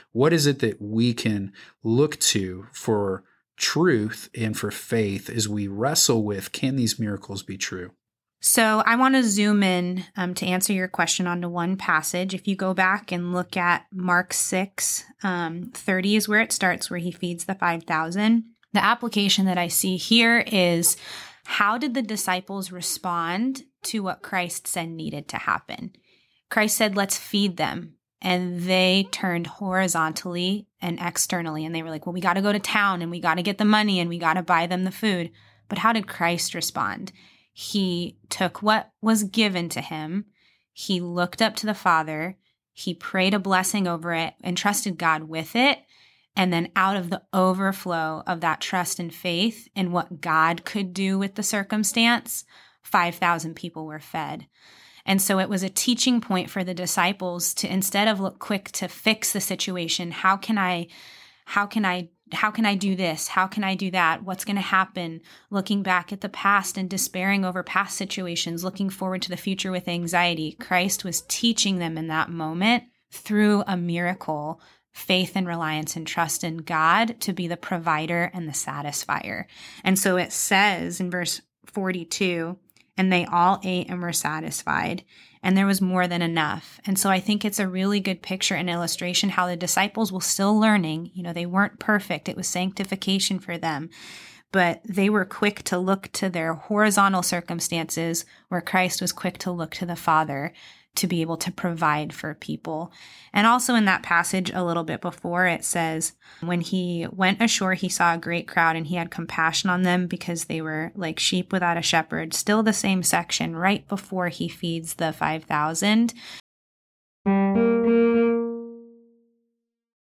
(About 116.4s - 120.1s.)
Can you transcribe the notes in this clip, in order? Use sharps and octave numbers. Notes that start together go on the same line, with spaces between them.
G3
A#3
A#3